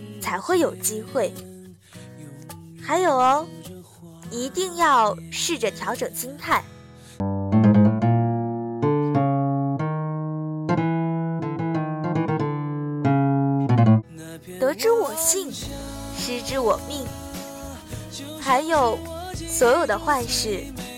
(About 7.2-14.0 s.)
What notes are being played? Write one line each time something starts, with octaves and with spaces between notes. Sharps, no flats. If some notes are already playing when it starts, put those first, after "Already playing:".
Already playing: G2
A2
G#2
G#2
A2
A#2
D3
C#3
D#3
F3
E3
D3
E3
D#3
F3
E3
D#3
D3
C#3
B2
A#2
A2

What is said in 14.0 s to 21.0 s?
得之我幸，失之我命。还有，所有的坏事